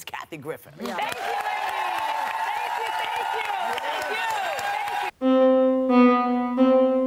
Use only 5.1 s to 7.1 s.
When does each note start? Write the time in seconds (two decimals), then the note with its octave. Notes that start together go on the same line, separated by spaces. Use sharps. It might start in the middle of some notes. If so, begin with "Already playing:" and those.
5.22 C4
5.90 B3
6.57 C4